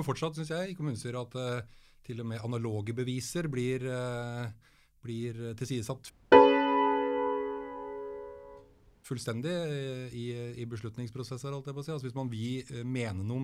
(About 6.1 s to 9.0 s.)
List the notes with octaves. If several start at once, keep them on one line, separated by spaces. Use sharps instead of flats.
C#4 G#4 B4 A5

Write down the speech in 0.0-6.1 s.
jo fortsatt synes jeg, i kommunestyret at uh, til og med analoge beviser blir, blir tilsidesatt